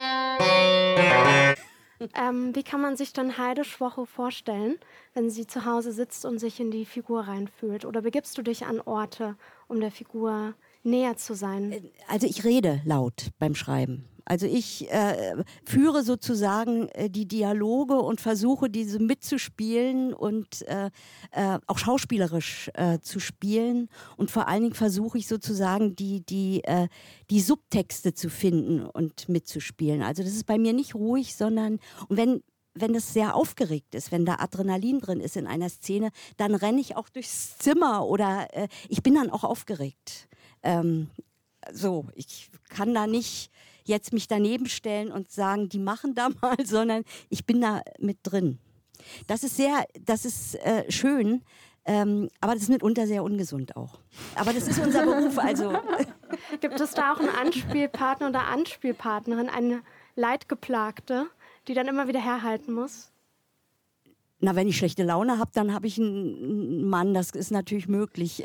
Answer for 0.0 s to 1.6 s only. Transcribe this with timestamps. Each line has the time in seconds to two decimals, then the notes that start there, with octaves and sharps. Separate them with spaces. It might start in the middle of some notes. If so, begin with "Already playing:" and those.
Already playing: C4
0.40 F#3
0.96 F3
1.10 B2
1.25 C#3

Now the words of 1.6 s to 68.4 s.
ähm, wie kann man sich dann Heideschwoche vorstellen, wenn sie zu Hause sitzt und sich in die Figur reinfühlt? Oder begibst du dich an Orte, um der Figur näher zu sein? Äh, also ich rede laut beim Schreiben. Also ich äh, führe sozusagen äh, die Dialoge und versuche diese mitzuspielen und äh, äh, auch schauspielerisch äh, zu spielen und vor allen Dingen versuche ich sozusagen die die äh, die Subtexte zu finden und mitzuspielen. Also das ist bei mir nicht ruhig, sondern und wenn wenn das sehr aufgeregt ist, wenn da Adrenalin drin ist in einer Szene, dann renne ich auch durchs Zimmer oder äh, ich bin dann auch aufgeregt. Ähm, so, ich kann da nicht jetzt mich daneben stellen und sagen, die machen da mal, sondern ich bin da mit drin. Das ist sehr, das ist äh, schön, ähm, aber das ist mitunter sehr ungesund auch. Aber das ist unser Beruf, also. Gibt es da auch einen Anspielpartner oder Anspielpartnerin, eine Leidgeplagte, die dann immer wieder herhalten muss? Na, wenn ich schlechte Laune habe, dann habe ich einen Mann. Das ist natürlich möglich.